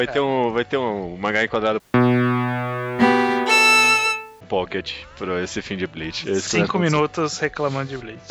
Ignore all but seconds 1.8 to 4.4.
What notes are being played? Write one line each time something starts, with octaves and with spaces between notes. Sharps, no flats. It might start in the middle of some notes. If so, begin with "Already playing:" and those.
B2
B3 G4
A4 E6